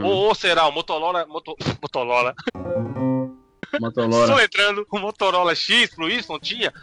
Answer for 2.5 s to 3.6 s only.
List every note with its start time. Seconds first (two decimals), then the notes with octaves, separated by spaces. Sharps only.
2.55 F#2
2.65 F3
2.75 A#2
2.85 C#3
2.96 C3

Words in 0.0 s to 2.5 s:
Ou, ou será o Motorola. Moto, Motorola.